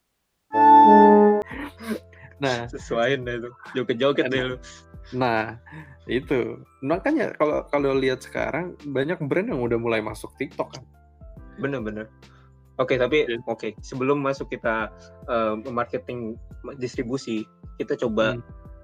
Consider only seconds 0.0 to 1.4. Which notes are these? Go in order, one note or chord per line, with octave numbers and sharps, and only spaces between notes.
A2 D4 A5
G#3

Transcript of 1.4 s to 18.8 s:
nah, sesuaiin deh itu. Joget-joget deh lu. Nah, itu. Makanya kalau kalau lihat sekarang banyak brand yang udah mulai masuk TikTok kan. Bener-bener. Oke, okay, tapi iya. oke, okay. sebelum masuk kita uh, marketing distribusi, kita coba hmm